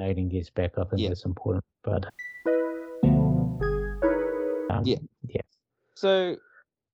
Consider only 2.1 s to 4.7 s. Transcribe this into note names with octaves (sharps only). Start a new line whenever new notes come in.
B6
E4 B4 D#5
C#2 B2 D3 F3 A3 B3
G1 G#4 G#6
D#4 E4 G#4 A#4 B4 C#5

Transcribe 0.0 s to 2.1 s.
Aiden gets back. I think yeah. that's important. But